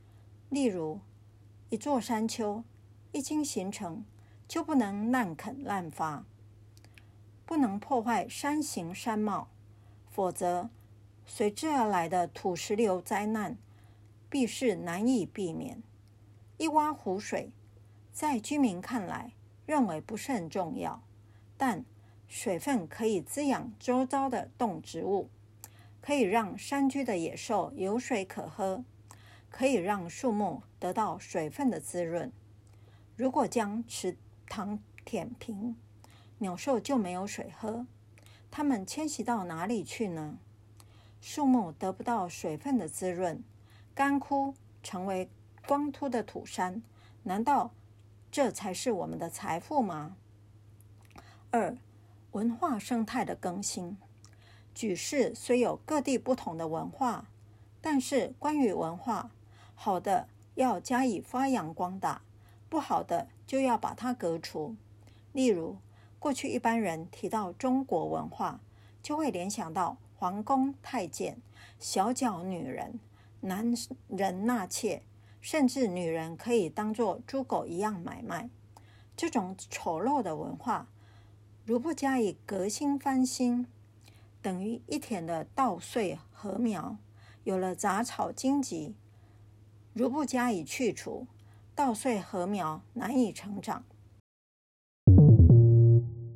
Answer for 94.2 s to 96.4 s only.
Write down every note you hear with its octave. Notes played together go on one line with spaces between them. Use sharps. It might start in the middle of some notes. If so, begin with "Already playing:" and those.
F#2
D3
A2
E2
A#2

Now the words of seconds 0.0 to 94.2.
例如，一座山丘一经形成，就不能滥垦滥伐，不能破坏山形山貌，否则随之而来的土石流灾难。必是难以避免。一洼湖水，在居民看来，认为不是很重要，但水分可以滋养周遭的动植物，可以让山居的野兽有水可喝，可以让树木得到水分的滋润。如果将池塘填平，鸟兽就没有水喝，它们迁徙到哪里去呢？树木得不到水分的滋润。干枯成为光秃的土山，难道这才是我们的财富吗？二、文化生态的更新。举世虽有各地不同的文化，但是关于文化，好的要加以发扬光大，不好的就要把它革除。例如，过去一般人提到中国文化，就会联想到皇宫太监、小脚女人。男人纳妾，甚至女人可以当作猪狗一样买卖，这种丑陋的文化，如不加以革新翻新，等于一田的稻穗禾苗有了杂草荆棘，如不加以去除，稻穗禾苗难以成长。